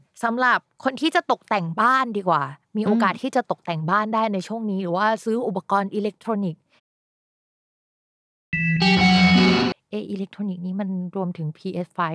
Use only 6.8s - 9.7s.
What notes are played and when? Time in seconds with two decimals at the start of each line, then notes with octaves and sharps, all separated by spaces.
8.53 E3
8.82 F#3 G4 G#5
8.97 F2 F#5
9.35 B3 F#4 G4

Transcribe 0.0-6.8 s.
สำหรับคนที่จะตกแต่งบ้านดีกว่ามีโอกาสที่จะตกแต่งบ้านได้ในช่วงนี้ หรือว่าซื้ออุปกรณ์อิเล็กทรอนิกส์